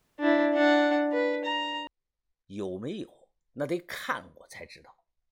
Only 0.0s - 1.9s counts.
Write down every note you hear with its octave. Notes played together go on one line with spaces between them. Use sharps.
D4 E4
D4 F#5
B4
A#5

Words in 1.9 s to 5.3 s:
有没有？那得看过才知道。